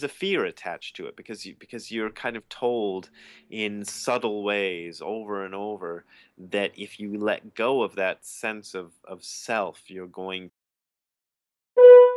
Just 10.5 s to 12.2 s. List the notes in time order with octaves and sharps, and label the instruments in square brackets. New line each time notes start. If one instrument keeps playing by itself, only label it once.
[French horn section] B4